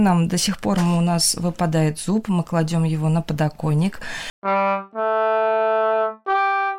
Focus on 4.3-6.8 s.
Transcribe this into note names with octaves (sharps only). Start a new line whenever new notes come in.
G3
A3
G4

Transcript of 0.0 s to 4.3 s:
Нам до сих пор у нас выпадает зуб, мы кладем его на подоконник,